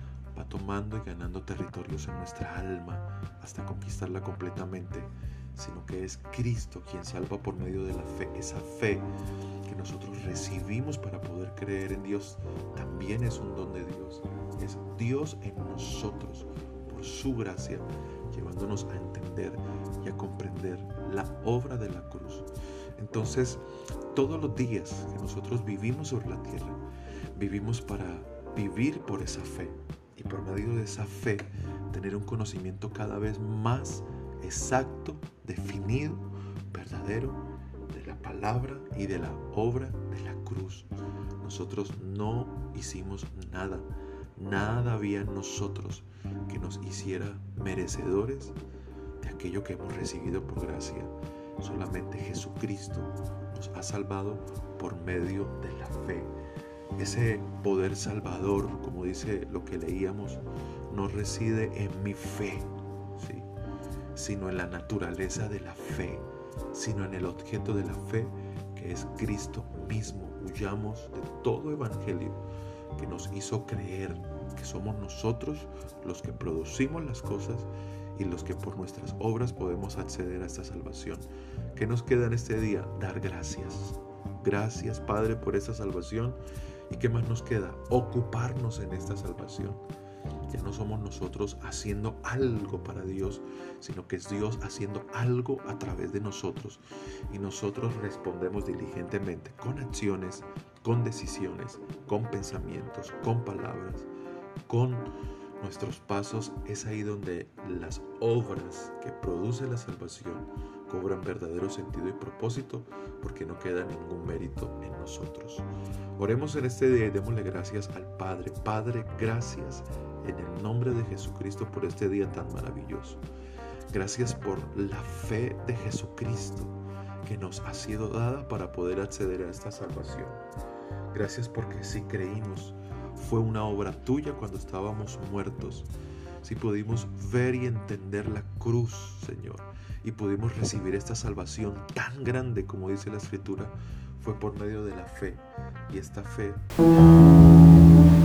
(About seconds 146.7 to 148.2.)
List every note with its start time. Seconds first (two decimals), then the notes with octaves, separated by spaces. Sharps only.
146.79 E3
146.98 E2
147.18 C#3
147.38 E1
147.56 E3
147.76 E2
147.95 D4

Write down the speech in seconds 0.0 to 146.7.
va tomando y ganando territorios en nuestra alma hasta conquistarla completamente, sino que es Cristo quien salva por medio de la fe, esa fe que nosotros recibimos para poder creer en Dios, también es un don de Dios, es Dios en nosotros, su gracia, llevándonos a entender y a comprender la obra de la cruz. Entonces, todos los días que nosotros vivimos sobre la tierra, vivimos para vivir por esa fe, y por medio de esa fe tener un conocimiento cada vez más exacto, definido, verdadero de la palabra y de la obra de la cruz. Nosotros no hicimos nada, nada había en nosotros que nos hiciera merecedores de aquello que hemos recibido por gracia. Solamente Jesucristo nos ha salvado por medio de la fe ese poder salvador, como dice lo que leíamos, no reside en mi fe, sino en la naturaleza de la fe, sino en el objeto de la fe que es Cristo mismo. Huyamos de todo evangelio que nos hizo creer que somos nosotros los que producimos las cosas y los que por nuestras obras podemos acceder a esta salvación. ¿Qué nos queda en este día? Dar gracias. Gracias Padre por esa salvación ¿Y qué más nos queda? Ocuparnos en esta salvación. No somos nosotros haciendo algo para Dios, sino que es Dios haciendo algo a través de nosotros. Y nosotros respondemos diligentemente con acciones, con decisiones, con pensamientos, con palabras, con nuestros pasos. Es ahí donde las obras que produce la salvación cobran verdadero sentido y propósito porque no queda ningún mérito en nosotros. Oremos en este día y démosle gracias al Padre. Padre, gracias en el nombre de Jesucristo por este día tan maravilloso. Gracias por la fe de Jesucristo que nos ha sido dada para poder acceder a esta salvación. Gracias porque si creímos, fue una obra tuya cuando estábamos muertos. Si pudimos ver y entender la cruz, Señor, y pudimos recibir esta salvación tan grande como dice la escritura, fue por medio de la fe. Y esta fe